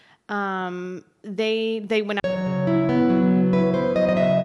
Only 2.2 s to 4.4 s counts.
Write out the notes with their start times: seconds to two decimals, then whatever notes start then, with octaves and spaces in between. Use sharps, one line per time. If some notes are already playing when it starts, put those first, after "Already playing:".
2.24 F#3 C#5
2.46 C#3
2.67 E4
2.89 B3
3.10 F#3
3.31 C#3
3.53 E4 B4
3.74 B3 C5
3.96 F#3 D#5
4.09 D#5
4.17 C#3 E5